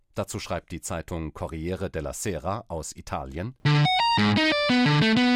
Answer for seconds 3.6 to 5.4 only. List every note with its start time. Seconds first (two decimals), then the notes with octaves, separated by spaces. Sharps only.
3.65 D3
3.85 F#5
4.00 A#5
4.18 G#2
4.37 D#4
4.52 D5
4.70 B3
4.86 D3
5.02 A3
5.17 B3